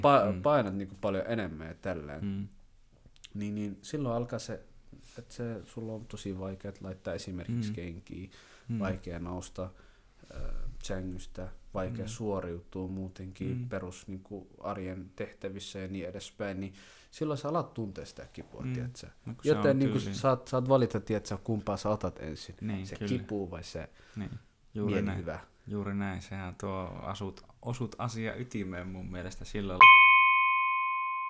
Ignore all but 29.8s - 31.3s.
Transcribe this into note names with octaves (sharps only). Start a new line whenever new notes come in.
C6 C#7 D#7 G7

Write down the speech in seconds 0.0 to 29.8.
pa- mm, painat niin kuin paljon enemmän ja tällään, mm, niin, niin silloin alkaa se, että se, sulla on tosi vaikea laittaa esimerkiksi mm. kenkiä, mm, vaikea nousta äh, sängystä, vaikea Mm. suoriutua muutenkin Mm. perus niin kuin arjen tehtävissä ja niin edespäin, niin silloin sä alat tuntea sitä kipua, Mm. tiedätkö? no, Joten niin kuin saat, saat valita, tiedätkö, kumpaa sä otat ensin, Niin, se kyllä. kipu vai se Niin, juuri näin. mielihyvä. Juuri näin, sehän tuo asut, osut asia ytimeen mun mielestä sillä